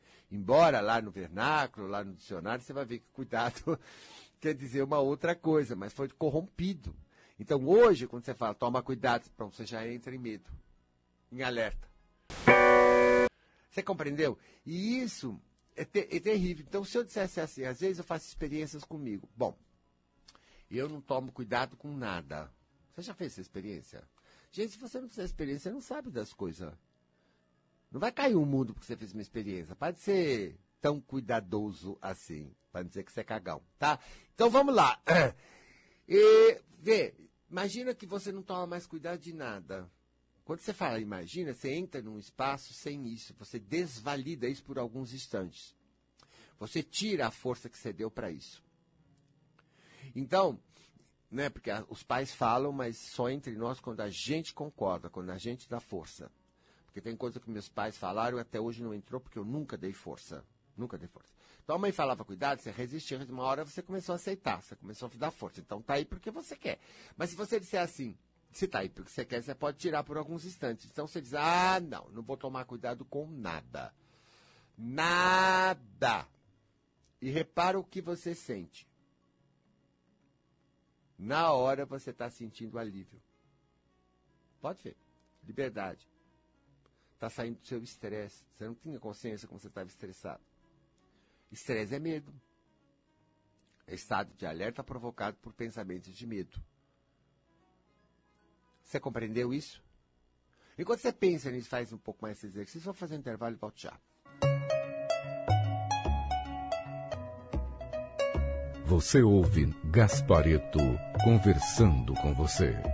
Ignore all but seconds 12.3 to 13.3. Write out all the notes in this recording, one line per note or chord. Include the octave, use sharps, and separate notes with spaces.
B3 F#4 C#5 D5 G5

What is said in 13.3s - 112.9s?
Você compreendeu? E isso é, ter, é terrível. Então, se eu dissesse assim, às vezes eu faço experiências comigo. Bom, eu não tomo cuidado com nada. Você já fez essa experiência? Gente, se você não fizer experiência, você não sabe das coisas. Não vai cair o um mundo porque você fez uma experiência. Pode ser tão cuidadoso assim, para dizer que você é cagão, tá? Então vamos lá. E, vê, Imagina que você não toma mais cuidado de nada. Quando você fala imagina, você entra num espaço sem isso, você desvalida isso por alguns instantes. Você tira a força que você deu para isso. Então, né, porque os pais falam, mas só entre nós quando a gente concorda, quando a gente dá força. Porque tem coisa que meus pais falaram e até hoje não entrou porque eu nunca dei força. Nunca dei força. Então a mãe falava, cuidado, você resistiu, uma hora você começou a aceitar, você começou a dar força. Então tá aí porque você quer. Mas se você disser assim, se tá aí porque você quer, você pode tirar por alguns instantes. Então você diz, ah, não, não vou tomar cuidado com nada. Nada. E repara o que você sente. Na hora você está sentindo alívio. Pode ver. Liberdade. Está saindo do seu estresse. Você não tinha consciência como você estava estressado. Estresse é medo. É estado de alerta provocado por pensamentos de medo. Você compreendeu isso? Enquanto você pensa nisso, faz um pouco mais esse exercício, vou fazer um intervalo e volto já. Você ouve Gaspareto conversando com você.